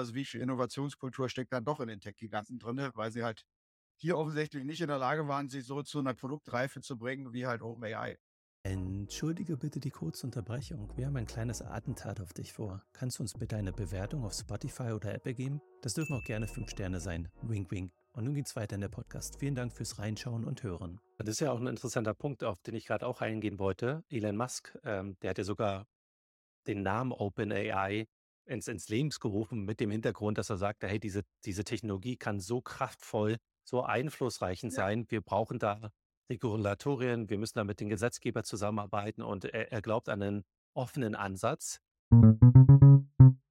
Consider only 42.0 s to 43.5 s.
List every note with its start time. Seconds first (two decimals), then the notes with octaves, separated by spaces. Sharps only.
42.12 A#2
42.23 A2
42.42 B2
42.55 C3
42.69 C#3
42.82 C#3
43.20 C3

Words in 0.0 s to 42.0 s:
Also wie viel Innovationskultur steckt dann doch in den Tech-Giganten drin, weil sie halt hier offensichtlich nicht in der Lage waren, sich so zu einer Produktreife zu bringen wie halt OpenAI. Entschuldige bitte die kurze Unterbrechung. Wir haben ein kleines Attentat auf dich vor. Kannst du uns bitte eine Bewertung auf Spotify oder Apple geben? Das dürfen auch gerne fünf Sterne sein. Wink, wink. Und nun geht's weiter in der Podcast. Vielen Dank fürs Reinschauen und Hören. Das ist ja auch ein interessanter Punkt, auf den ich gerade auch eingehen wollte. Elon Musk, ähm, der hat ja sogar den Namen OpenAI ins, ins Leben gerufen mit dem Hintergrund, dass er sagte, hey, diese, diese Technologie kann so kraftvoll, so einflussreichend ja. sein. Wir brauchen da Regulatorien, wir müssen da mit den Gesetzgeber zusammenarbeiten und er, er glaubt an einen offenen Ansatz.